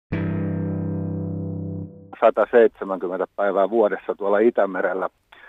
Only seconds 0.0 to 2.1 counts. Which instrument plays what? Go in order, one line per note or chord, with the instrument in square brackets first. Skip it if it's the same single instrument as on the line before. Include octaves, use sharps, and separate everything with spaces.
[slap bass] G2 E3